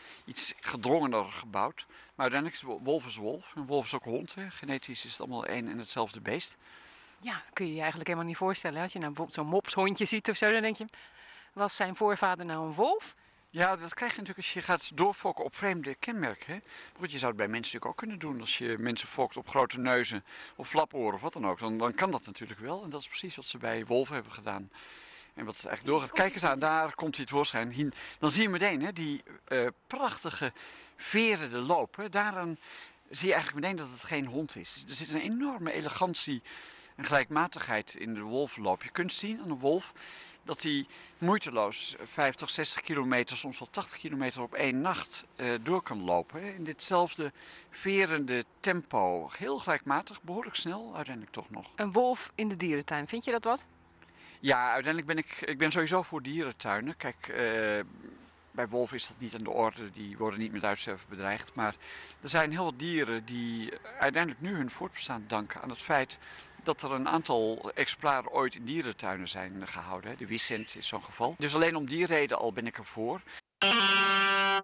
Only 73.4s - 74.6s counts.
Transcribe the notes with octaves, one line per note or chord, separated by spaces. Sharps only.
G3
A#3
G3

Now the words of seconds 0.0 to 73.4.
iets gedrongener gebouwd. Maar uiteindelijk is wolf is wolf. En wolf is ook hond. Hè. Genetisch is het allemaal één en hetzelfde beest. Ja, kun je je eigenlijk helemaal niet voorstellen. Als je nou bijvoorbeeld zo'n mopshondje ziet of zo, dan denk je, was zijn voorvader nou een wolf? Ja, dat krijg je natuurlijk als je gaat doorfokken op vreemde kenmerken. Hè? je zou het bij mensen natuurlijk ook kunnen doen. Als je mensen fokt op grote neuzen of flaporen of wat dan ook, dan, dan kan dat natuurlijk wel. En dat is precies wat ze bij wolven hebben gedaan. En wat ze eigenlijk doorgaat. Kijk eens aan, daar komt hij tevoorschijn. Dan zie je meteen hè, die uh, prachtige verende loop. Hè. Daaraan zie je eigenlijk meteen dat het geen hond is. Er zit een enorme elegantie en gelijkmatigheid in de wolvenloop. Je kunt zien aan een wolf dat hij moeiteloos 50, 60 kilometer, soms wel 80 kilometer op één nacht uh, door kan lopen. In ditzelfde verende tempo. Heel gelijkmatig, behoorlijk snel uiteindelijk toch nog. Een wolf in de dierentuin, vind je dat wat? Ja, uiteindelijk ben ik, ik ben sowieso voor dierentuinen. Kijk, uh, bij wolven is dat niet aan de orde, die worden niet met uitsterven bedreigd. Maar er zijn heel wat dieren die uiteindelijk nu hun voortbestaan danken aan het feit dat er een aantal exemplaren ooit in dierentuinen zijn gehouden. De Vicent is zo'n geval. Dus alleen om die reden al ben ik ervoor.